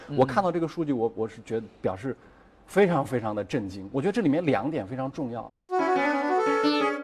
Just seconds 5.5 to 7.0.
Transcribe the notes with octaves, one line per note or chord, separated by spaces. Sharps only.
F#4
C#4 E4
F#4
B3 C#4
D4
C#4
D4
F#4
A4
C#4
D4
A4
C#4 G#4